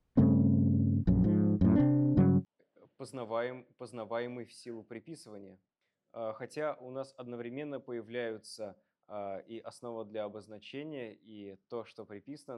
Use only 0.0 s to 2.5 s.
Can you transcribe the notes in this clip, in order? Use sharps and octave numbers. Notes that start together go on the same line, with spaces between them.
G2 C#3 A3 C4
A#1 F#2
G#2 F3
F#2 A2
C3 C4 D4
G2 C#3 F#3